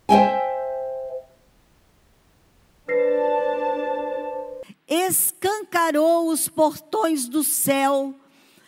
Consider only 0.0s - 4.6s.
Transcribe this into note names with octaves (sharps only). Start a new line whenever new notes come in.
C5 E5 G5 G#5
D4 B4 C5 A5 A#6 C7